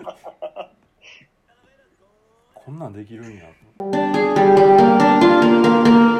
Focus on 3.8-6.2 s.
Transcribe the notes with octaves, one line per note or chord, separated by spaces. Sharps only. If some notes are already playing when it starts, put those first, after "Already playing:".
Already playing: G3
D4
G#4
G3
G3
A#3
D4
F4
A#3
A#3
A#3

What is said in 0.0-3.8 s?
こんなんできるんや。と